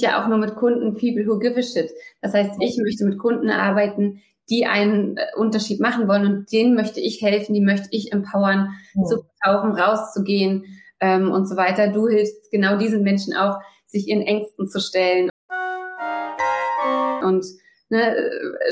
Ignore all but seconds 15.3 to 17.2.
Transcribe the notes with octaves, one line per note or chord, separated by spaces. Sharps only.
F#4 F#5
G3 D#4 G#4 F5 A#5
G3 C5 F5 G#5 A#5 B6
C4 E4 C5 D5 C#6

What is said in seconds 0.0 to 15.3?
ja auch nur mit Kunden, people who give a shit. Das heißt, ich möchte mit Kunden arbeiten, die einen äh, Unterschied machen wollen und denen möchte ich helfen, die möchte ich empowern, ja. zu verkaufen, rauszugehen ähm, und so weiter. Du hilfst genau diesen Menschen auch, sich ihren Ängsten zu stellen